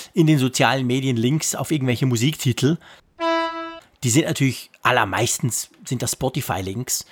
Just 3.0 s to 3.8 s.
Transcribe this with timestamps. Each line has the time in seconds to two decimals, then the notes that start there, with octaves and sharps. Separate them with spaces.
3.19 E4